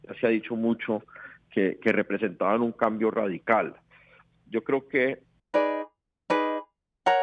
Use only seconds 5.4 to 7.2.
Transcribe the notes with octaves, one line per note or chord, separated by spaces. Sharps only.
D#4 G#4 B4 D5
D#4 G#4 B4 D5
A#4 C#5 F#5 A#5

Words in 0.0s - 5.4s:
se ha dicho mucho, que, que representaban un cambio radical. Yo creo que